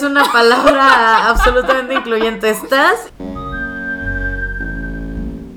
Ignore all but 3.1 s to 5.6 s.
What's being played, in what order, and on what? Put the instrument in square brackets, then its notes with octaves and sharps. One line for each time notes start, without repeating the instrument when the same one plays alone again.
[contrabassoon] F#2 [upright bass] G#3
[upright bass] C#3 [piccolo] D#6
[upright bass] A#3 [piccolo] G6
[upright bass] F#1 B3
[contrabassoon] A1
[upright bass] F#3 A#3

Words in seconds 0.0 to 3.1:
una palabra absolutamente incluyente. Estás